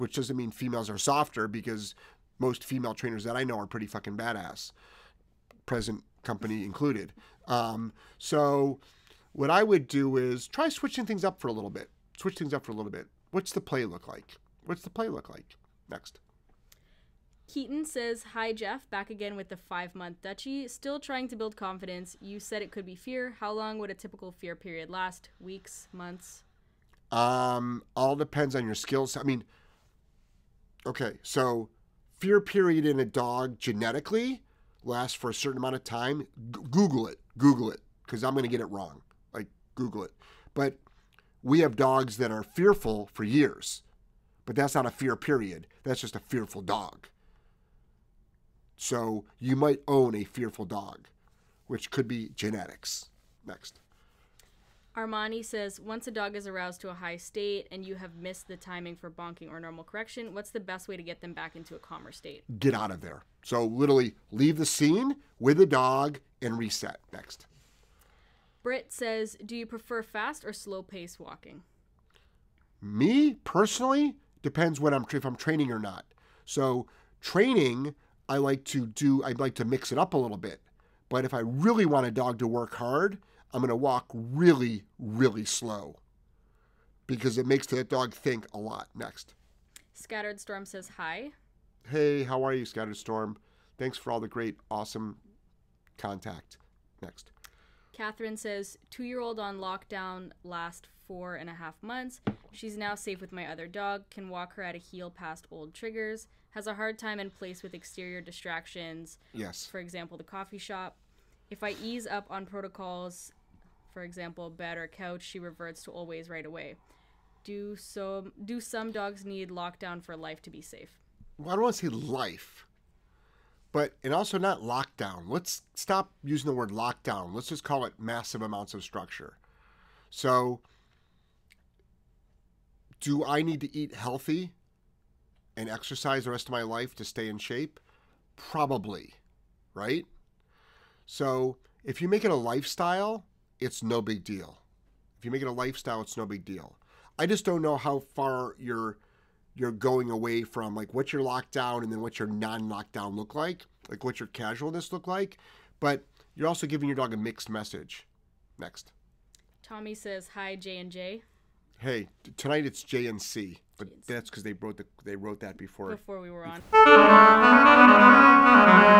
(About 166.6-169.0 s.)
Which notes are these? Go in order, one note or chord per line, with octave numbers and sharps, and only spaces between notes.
A4
D4
G#3
A3
B3
C#4
D4
B3
G#3
B3
C#4
B3
G#3
F#3
G#3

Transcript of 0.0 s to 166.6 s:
Which doesn't mean females are softer because most female trainers that I know are pretty fucking badass, present company included. Um, so what I would do is try switching things up for a little bit. Switch things up for a little bit. What's the play look like? What's the play look like? Next. Keaton says, Hi, Jeff. Back again with the five month duchy. Still trying to build confidence. You said it could be fear. How long would a typical fear period last? Weeks? Months? Um, all depends on your skills. I mean, okay, so fear period in a dog genetically lasts for a certain amount of time. G- Google it. Google it because I'm going to get it wrong. Google it. But we have dogs that are fearful for years, but that's not a fear period. That's just a fearful dog. So you might own a fearful dog, which could be genetics. Next. Armani says, Once a dog is aroused to a high state and you have missed the timing for bonking or normal correction, what's the best way to get them back into a calmer state? get out of there. So literally leave the scene with the dog and reset. Next. Britt says, Do you prefer fast or slow pace walking? Me personally depends when I'm if I'm training or not. So training, I like to do. I'd like to mix it up a little bit. But if I really want a dog to work hard, I'm going to walk really, really slow because it makes that dog think a lot. Next. Scattered Storm says, Hi. Hey, how are you, Scattered Storm? Thanks for all the great, awesome contact. Next. Catherine says, two year old on lockdown last four and a half months. She's now safe with my other dog, can walk her at a heel past old triggers, has a hard time in place with exterior distractions, Yes. for example, the coffee shop. If I ease up on protocols, for example, bed or couch, she reverts to always right away. Do so do some dogs need lockdown for life to be safe? Why don't want say life, but and also not lockdown. Let's stop using the word lockdown. Let's just call it massive amounts of structure. So, do I need to eat healthy and exercise the rest of my life to stay in shape? Probably, right? So, if you make it a lifestyle, it's no big deal. If you make it a lifestyle, it's no big deal. I just don't know how far you're you're going away from like what's your lockdown and then what's your non-lockdown look like, like what's your casualness look like, but you're also giving your dog a mixed message. Next. Tommy says, Hi J and J. Hey, t- tonight it's J and C, but J&C. that's because they wrote the they wrote that before Before we were on.